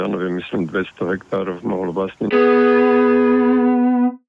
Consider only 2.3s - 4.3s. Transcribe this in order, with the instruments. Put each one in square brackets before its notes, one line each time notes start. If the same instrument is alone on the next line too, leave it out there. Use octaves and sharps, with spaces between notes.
[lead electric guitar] B3 [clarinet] G#4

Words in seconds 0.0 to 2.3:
ja neviem, myslím 200 hektárov, mohlo vlastniť